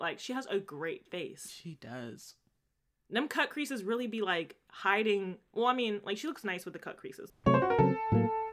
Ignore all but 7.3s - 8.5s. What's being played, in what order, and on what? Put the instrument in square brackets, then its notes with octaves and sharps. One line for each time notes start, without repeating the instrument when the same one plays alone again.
[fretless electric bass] C3 F#3 A3 [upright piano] C#5
[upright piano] C5
F#4
A#4
[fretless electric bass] C#3 F#3 C4 [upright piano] A4
[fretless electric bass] A2 F#3 A#3